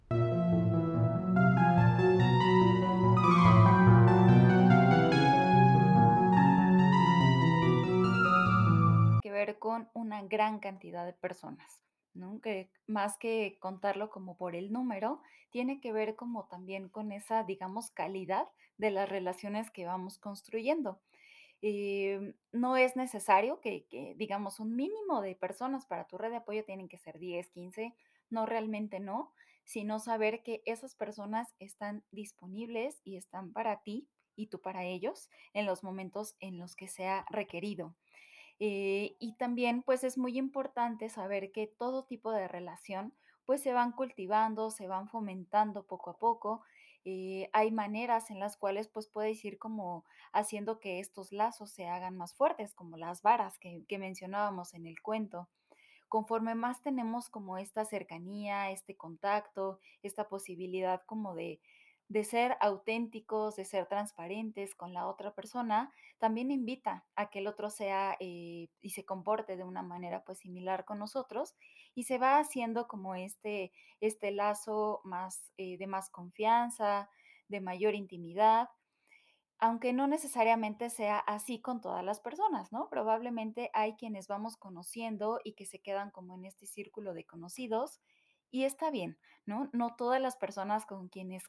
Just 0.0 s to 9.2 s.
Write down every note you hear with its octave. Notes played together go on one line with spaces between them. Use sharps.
A#2 E5
F3
A2
E3
A#2
F#3
C3 F5
F3 G#5
A#2 A5
F#3 A5
B2 A#5
F#3 B5
A#2
F#3
A#2
D#6
F3 D6
C#6
C6
A2 B5
F#3 G5
A#2
F#3 A5
B2 G5
F#3 F#5
C3 F5
E3 F#5
C#3 G#5
F#3
C3
D#3 F#3
A#2
F#3
A#5
C#3 A5
F#3
C#3 A#5
B5
F3
B5
C3 B5
E3 A#5
B2 D6
F#3 E6
A#2 F6
E6
F#3 D#6
D#6
A2 D6
E3
A2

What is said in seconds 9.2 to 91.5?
que ver con una gran cantidad de personas, más que contarlo como por el número, tiene que ver como también con esa, digamos, calidad de las relaciones que vamos construyendo. Em, no es necesario que que, digamos, un mínimo de personas para tu red de apoyo tienen que ser 10, 15, no, realmente no, sino saber que esas personas están disponibles y están para ti y tú para ellos en los momentos en los que sea requerido. Eh, y también, pues, es muy importante saber que todo tipo de relación, pues, se van cultivando, se van fomentando poco a poco. Eh, hay maneras en las cuales, pues, puedes ir como haciendo que estos lazos se hagan más fuertes, como las varas que que mencionábamos en el cuento. Conforme más tenemos como esta cercanía, este contacto, esta posibilidad como de de ser auténticos, de ser transparentes con la otra persona, también invita a que el otro sea, eh, y se comporte de una manera, pues, similar con nosotros, y se va haciendo como este este lazo más, eh, de más confianza, de mayor intimidad. Aunque no necesariamente sea así con todas las personas, ¿no? Probablemente hay quienes vamos conociendo y que se quedan como en este círculo de conocidos, y está bien, ¿no? No todas las personas con quienes